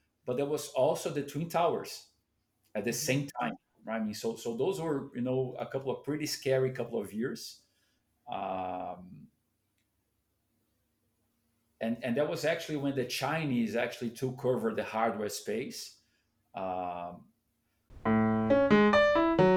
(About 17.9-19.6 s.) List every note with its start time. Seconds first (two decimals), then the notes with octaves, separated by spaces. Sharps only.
18.05 A2
18.50 C#4
18.70 G#3
18.93 D5
19.15 E4
19.39 F#3